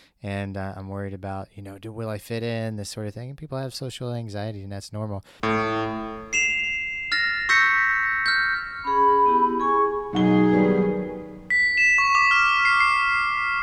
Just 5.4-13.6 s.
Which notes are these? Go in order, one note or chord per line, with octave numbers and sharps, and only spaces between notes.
A2
C7 E7 F7
F6 A6 A#6
C#6 E6 G6 A#6 B6 C#7
F6 G6
C#4 G#4 B5
B3 E4 G4
G#4 G#5 C#6
B2 F#3 D#4 G#4 F#5 G7
D#3 G3 B3
B6
E7
C#6
D6
F6
C7
C7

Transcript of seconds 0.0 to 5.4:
and uh, I'm worried about you know, do will I fit in this sort of thing? And people have social anxiety, and that's normal.